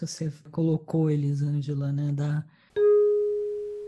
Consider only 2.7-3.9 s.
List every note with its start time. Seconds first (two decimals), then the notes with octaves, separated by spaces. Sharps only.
2.76 G#4